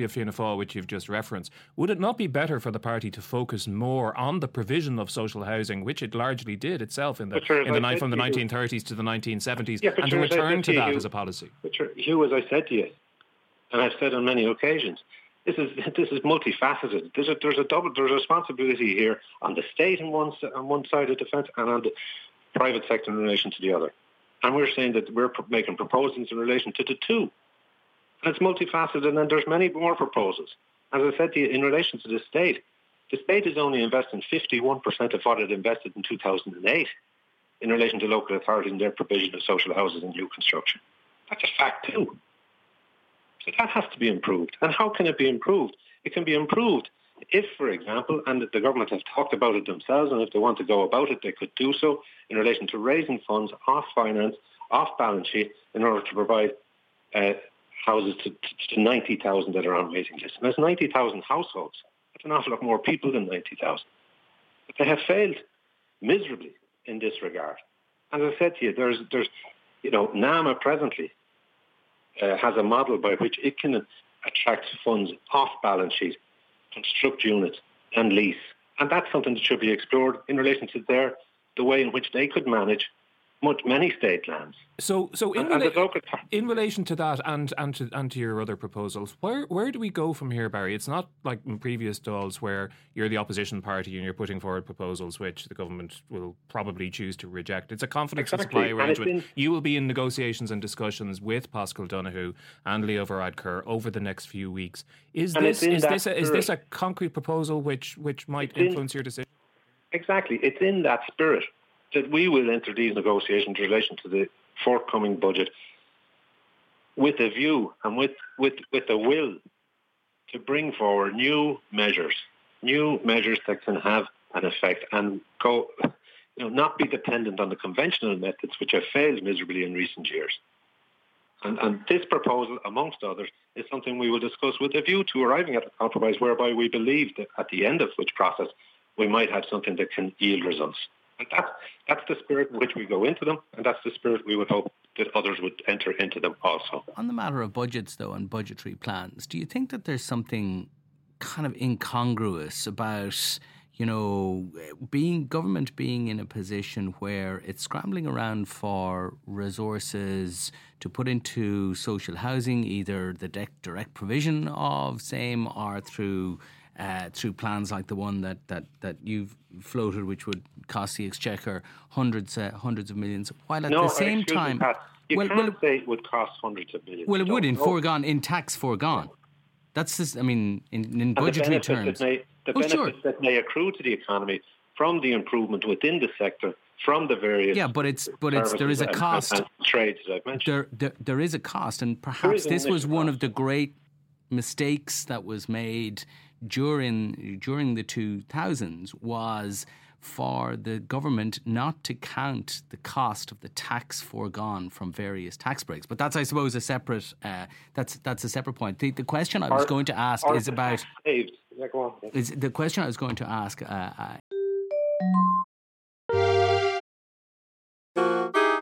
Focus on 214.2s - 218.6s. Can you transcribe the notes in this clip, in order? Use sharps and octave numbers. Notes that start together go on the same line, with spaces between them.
G4
D5
F#3
C6
G2 G4 A#4 F5
F3 A#3 F#4
D#4 E4 G4 G#4